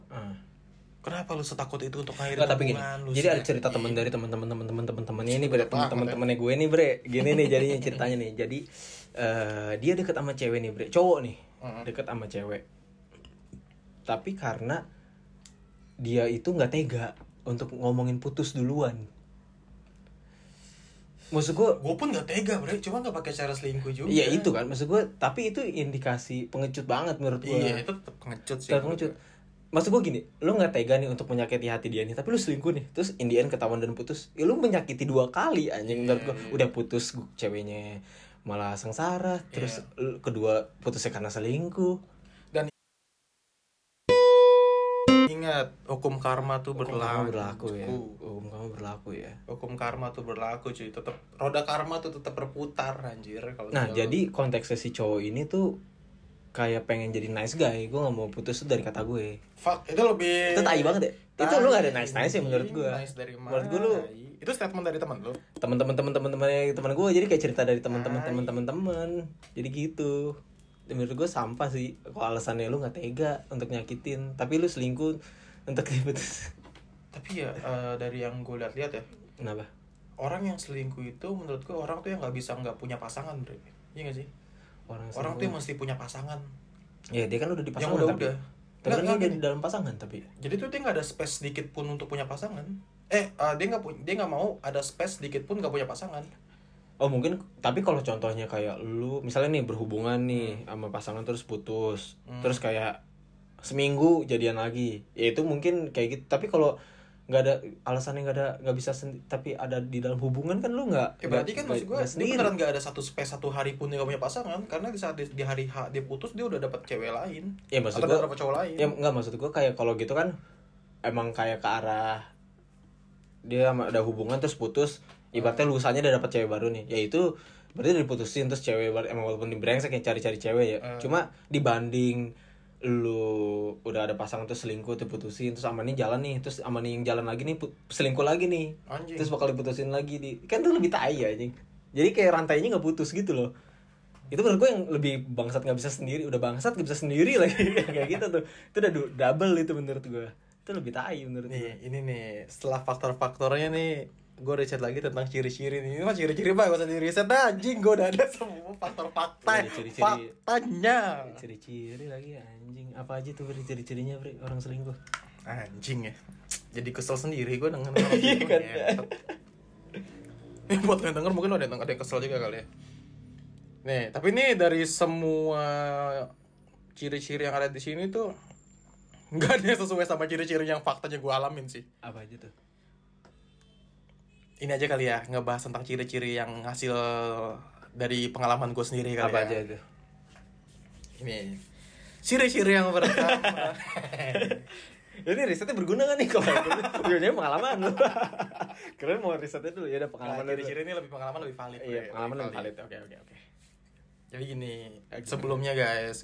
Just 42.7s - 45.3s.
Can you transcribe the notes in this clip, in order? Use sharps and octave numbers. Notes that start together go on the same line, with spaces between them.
B4
C4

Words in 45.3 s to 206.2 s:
ingat hukum karma tuh Hukum berlaku berlaku ya. Hukum kamu berlaku ya. hukum karma tuh berlaku cuy tetap roda karma tuh tetap berputar anjir kalau Nah, jadi konteksnya si cowok ini tuh kayak pengen jadi nice guy. Gue nggak mau putus tuh dari kata gue. fuck itu lebih Itu tai banget ya. Itu lu gak ada nice nice ya menurut gue. nice dari mana Menurut gue lu itu statement dari teman lu teman-teman teman-teman teman teman gue jadi kayak cerita dari teman-teman Tai. teman-teman teman jadi gitu menurut gue sampah sih. Kalau alasannya lu nggak tega untuk nyakitin. Tapi lu selingkuh untuk diputus. Tapi ya eh, dari yang gue lihat-lihat ya kenapa? orang yang selingkuh itu menurut gue orang tuh yang nggak bisa nggak punya pasangan bre. Iya gak sih? Orang orang tuh yang mesti punya pasangan. Ya dia kan udah di Yang pasangan udah- tapi udah. tapi Nggak, kan dia di dalam pasangan tapi. Jadi tuh dia nggak ada space sedikit pun untuk punya pasangan. Eh, eh, dia nggak dia nggak mau ada space sedikit pun nggak punya pasangan. Oh mungkin tapi kalau contohnya kayak lu misalnya nih berhubungan nih sama pasangan terus putus Hmm. terus kayak seminggu jadian lagi ya itu mungkin kayak gitu tapi kalau nggak ada alasannya nggak ada nggak bisa sendi- tapi ada di dalam hubungan kan lu nggak Ya, berarti kan maksud gue dia beneran nggak ada satu space satu hari pun dia nggak punya pasangan karena di saat di, di hari H dia putus dia udah dapat cewek lain. ya maksud Atau gua dapat cowok lain. ya nggak maksud gua kayak kalau gitu kan emang kayak ke arah dia ada hubungan terus putus ibaratnya lusannya udah dapat cewek baru nih. Ya itu berarti udah diputusin terus cewek emang walaupun di brengsek ya cari-cari cewek ya. Eh. cuma dibanding lu udah ada pasangan terus selingkuh putusin terus sama nih jalan nih terus sama nih yang jalan lagi nih selingkuh lagi nih. Anjing. terus bakal diputusin lagi di kan tuh lebih tai ya anjing. Jadi kayak rantainya nggak putus gitu loh. Itu menurut gue yang lebih bangsat nggak bisa sendiri udah bangsat nggak bisa sendiri lagi. Kayak gitu tuh. Itu udah double itu menurut gue itu lebih tai menurut gue Nih, ini nih setelah faktor-faktornya nih gue riset lagi tentang ciri-ciri. Ini mah ciri-ciri pak, gak usah di riset dah anjing gue udah ada semua faktor-fakta. Iya, ciri-ciri. Faktanya. ciri-ciri lagi anjing apa aja tuh ciri-cirinya bre orang selingkuh Anjing ya. Jadi kesel sendiri gue dengan orang Iya selingkuh, kan? ngentot. Ini buat yang denger mungkin ada yang, ada yang kesel juga kali ya. Nih, tapi ini dari semua ciri-ciri yang ada di sini tuh nggak ada yang sesuai sama ciri-ciri yang faktanya gue alamin sih. apa aja tuh Ini aja kali ya ngebahas tentang ciri-ciri yang hasil dari pengalaman gue sendiri kali apa ya. aja itu Ini ciri-ciri yang pertama. ini risetnya berguna kan nih kalau videonya pengalaman lu keren mau risetnya dulu ya udah pengalaman Nah, dulu. ciri-ciri ini lebih pengalaman lebih valid. iya pengalaman lebih lebih valid oke oke oke Jadi gini, sebelumnya guys,